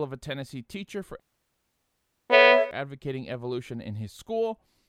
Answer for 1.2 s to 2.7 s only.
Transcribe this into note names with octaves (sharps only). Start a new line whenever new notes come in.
B3 A4 C#5 E5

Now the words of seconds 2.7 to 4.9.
advocating evolution in his school,